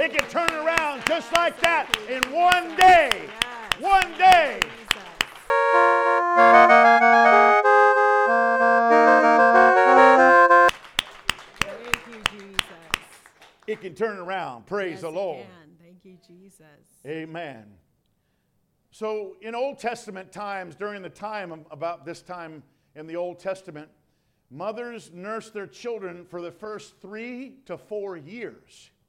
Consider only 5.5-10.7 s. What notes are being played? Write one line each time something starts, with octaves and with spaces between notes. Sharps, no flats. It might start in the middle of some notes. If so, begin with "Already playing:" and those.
Already playing: A#4 C#5
F4
F4
A#3 C#5 F5
D#5 F#5
A#3 D#5 F#5
F5 G#5
A#3 F#5
G#5
D#5 F#5
G#4
G#4 C5
G#4
A#3
A#3
D#4 A#4
C5
A#3 A#4
C5
F#4 C5
A#4 C#5
C4
A#4 C#5
F4 C5
F4 C5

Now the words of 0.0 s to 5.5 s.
It can turn around just like that in one day. Yes. One day.